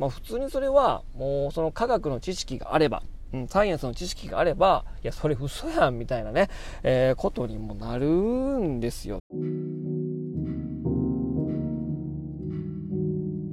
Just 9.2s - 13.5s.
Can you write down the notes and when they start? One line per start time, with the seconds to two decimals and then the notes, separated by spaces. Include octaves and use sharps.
9.30 D#3 F#3 B3 D4 F#4
9.81 D#3 F#3 B3 D4 F#4
10.33 D2 C3 F3 A#3 D#4
10.84 D2 C3 F3 A#3 D#4
11.35 D2 D3 F3 A#3 D#4
11.86 D2 D3 F3 A#3 D#4
12.38 G2 D#3 F#3
12.89 G2 D#3 F#3